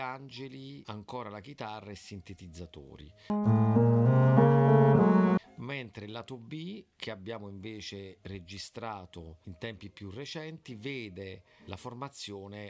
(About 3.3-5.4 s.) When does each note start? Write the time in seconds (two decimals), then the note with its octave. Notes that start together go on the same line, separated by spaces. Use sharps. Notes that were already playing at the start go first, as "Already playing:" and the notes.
Already playing: G#3
3.45 A2
3.75 A#2 A#3
4.06 C3
4.37 C#3 A#3
4.67 A3
4.98 F#3 G#3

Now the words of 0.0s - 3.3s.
Angeli ancora alla chitarra e sintetizzatori.